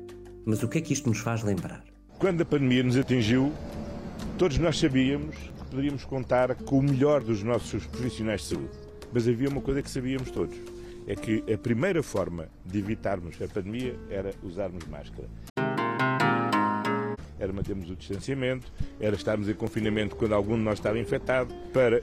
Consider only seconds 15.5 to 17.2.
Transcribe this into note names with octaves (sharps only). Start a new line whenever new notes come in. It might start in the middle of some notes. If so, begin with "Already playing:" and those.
C3 D#3 G#3 C4 G4
A#2
C3
A#2 D#3 G#3 C4 G4
G#2
A#2 G#3 C#4 G#4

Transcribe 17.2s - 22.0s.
Era mantermos o distanciamento, era estarmos em confinamento quando algum de nós estava infectado, para